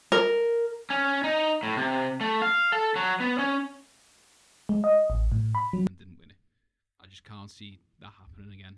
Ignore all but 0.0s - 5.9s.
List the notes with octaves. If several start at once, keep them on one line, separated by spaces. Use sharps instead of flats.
A#4
C#4
D#4
A2
C3
A3
F5
A4
F#3
B3
C#4
G#3
D#5
A1
A2
B5
F#3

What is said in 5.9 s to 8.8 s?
and didn't win it. I just can't see that happening again.